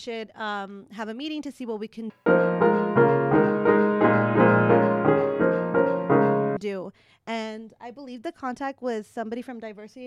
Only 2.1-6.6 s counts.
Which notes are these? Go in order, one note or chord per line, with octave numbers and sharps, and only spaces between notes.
F3 A#3 D#4 A#4
G#3 F4 A#4
C#3 A#3 F4 A#4
D#3 G#3 D#4 A#4
G#3 D#4 A#4
A#2 G#3 D#4 G#4
A#2 F3 G#3 D#4
G#3 C#4 F4 A#4
D#3 C#4 G#4
F3 A#3 D#4
F3 C#4 A#4
C#3 G#3 D#4 A#4